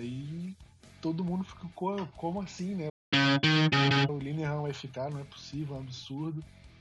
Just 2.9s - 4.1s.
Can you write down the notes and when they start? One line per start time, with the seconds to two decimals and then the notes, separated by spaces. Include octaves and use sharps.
3.13 C#3
3.44 D#3
3.73 C#3
3.91 C#3